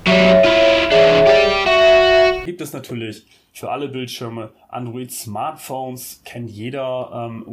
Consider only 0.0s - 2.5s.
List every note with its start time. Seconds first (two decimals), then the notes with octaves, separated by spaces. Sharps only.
0.08 F#3 G3 C#5 E5
0.45 E4 F4
0.91 E3 D4 G#4 C#5 E5
1.27 G4 D5
1.66 F#4 E5